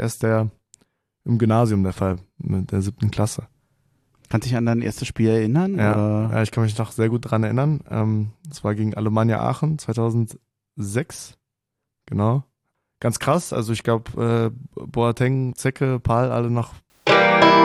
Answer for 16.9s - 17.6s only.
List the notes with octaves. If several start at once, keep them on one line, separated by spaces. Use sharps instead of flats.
E3 G3 A#3
E4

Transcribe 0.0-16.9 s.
erst der im Gymnasium der Fall, mit der siebten Klasse. Kannst dich an dein erstes Spiel erinnern? Ja, ja, ich kann mich noch sehr gut dran erinnern. Ähm, das war gegen Alemannia Aachen 2006. Genau. Ganz krass. Also ich glaube, äh, Boateng, Zecke, Paul, alle noch